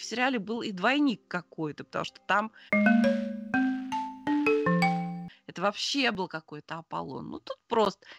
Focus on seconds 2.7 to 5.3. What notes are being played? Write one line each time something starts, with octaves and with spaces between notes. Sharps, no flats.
G#3
A#3
C#5
C4
A5
D4
A4
F3
G5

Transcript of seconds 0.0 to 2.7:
в сериале был и двойник какой-то, потому что там